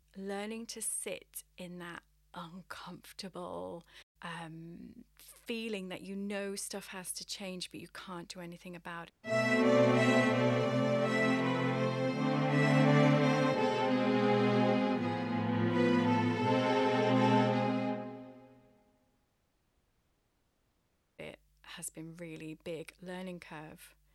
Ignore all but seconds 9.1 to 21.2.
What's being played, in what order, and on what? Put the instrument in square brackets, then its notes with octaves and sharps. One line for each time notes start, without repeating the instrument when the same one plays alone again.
[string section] B2 A3 C4 E5
D5
E5
D5
C3 F3 A3 C4
E5
B4
C5
D3 A3 C4
E5
D5
C5
B2 G#3 C4 A4
G#4
A2 F3 B3 G#4
B4
A4
B2 G#3 C4
A4
G#4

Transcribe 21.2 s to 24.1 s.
it has been really big learning curve.